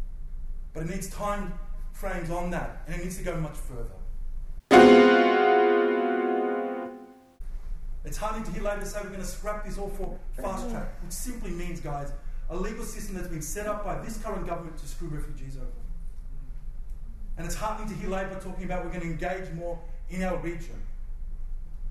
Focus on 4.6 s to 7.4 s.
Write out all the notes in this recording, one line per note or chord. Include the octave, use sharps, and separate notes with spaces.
G#3 B3 C4 F4 F#4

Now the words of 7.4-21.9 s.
It's heartening to hear Labor say we're going to scrap this awful fast track, which simply means, guys, a legal system that's been set up by this current government to screw refugees over. And it's heartening to hear Labor talking about we're going to engage more in our region.